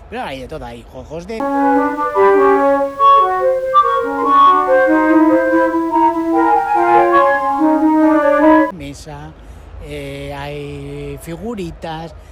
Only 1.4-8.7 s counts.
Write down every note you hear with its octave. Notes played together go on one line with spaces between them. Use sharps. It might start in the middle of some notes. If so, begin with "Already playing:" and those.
Already playing: C#4
B4
D4
D4
G4 B5
C#4
C#5
C#5
A4 C#6
F#4
C5
C5
D6
A#4 C#6
C#4
C6
D4 C#6
F#4
C5
D#4
E4
C5
E4
E4
E4 A#5
E4
A#4 G5
G#5
A#4 G5
G#5
F4 G5
G#5
C#5 G5
C#6
C#4 C6
C#4
D#4
D#4
D4
C#5
D#4 B5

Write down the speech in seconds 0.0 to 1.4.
pero ahora hay de todo, hay juegos de